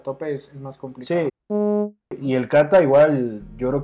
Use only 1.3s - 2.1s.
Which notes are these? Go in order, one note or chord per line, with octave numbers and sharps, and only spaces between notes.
G#3